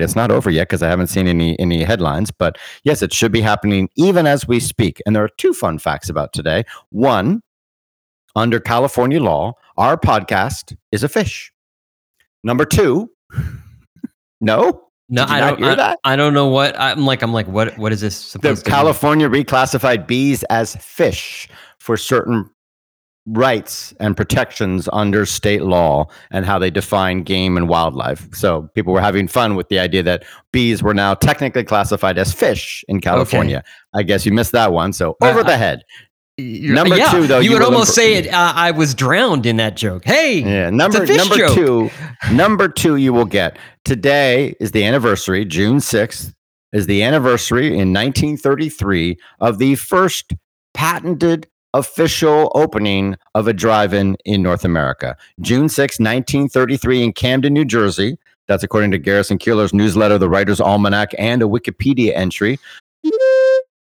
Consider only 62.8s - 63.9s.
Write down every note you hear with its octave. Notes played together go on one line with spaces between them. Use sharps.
D#4
A4
C5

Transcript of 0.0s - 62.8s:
It's not over yet because I haven't seen any any headlines. But yes, it should be happening even as we speak. And there are two fun facts about today. One, under California law, our podcast is a fish. Number two, no. No, I don't. hear I, that? I don't know what I'm like. I'm like, what? What is this The supposed to? be? California reclassified bees as fish for certain rights and protections under state law and how they define game and wildlife. So people were having fun with the idea that bees were now technically classified as fish in California. I guess you missed that one. So over I- the head. Number yeah, two, though, you, you would almost say it. Uh, I was drowned in that joke. Hey, Yeah, number number joke. two, number two, you will get today is the anniversary. June sixth is the anniversary in 1933 of the first patented official opening of a drive-in in North America. June 6, 1933, in Camden, New Jersey. That's according to Garrison Keillor's newsletter, The Writer's Almanac, and a Wikipedia entry.